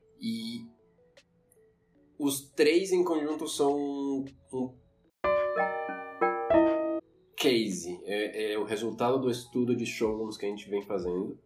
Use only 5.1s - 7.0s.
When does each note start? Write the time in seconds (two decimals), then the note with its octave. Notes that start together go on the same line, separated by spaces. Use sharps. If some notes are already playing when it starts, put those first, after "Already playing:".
5.24 F#4 D5
5.56 A#4 D#5 G5 A#5
5.89 C#4
6.21 F4 A#4 D5 G5
6.50 E5
6.54 E4 D#5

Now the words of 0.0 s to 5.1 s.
E os três em conjunto são um, um